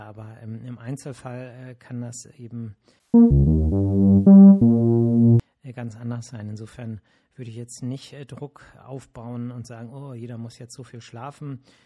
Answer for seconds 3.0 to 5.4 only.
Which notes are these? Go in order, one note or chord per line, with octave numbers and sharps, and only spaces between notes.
A#3
C#2
D#2
G2
G3
A#2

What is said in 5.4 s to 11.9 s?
äh, ganz anders sein. Insofern würde ich jetzt nicht äh, Druck aufbauen und sagen, oh, jeder muss jetzt so viel schlafen.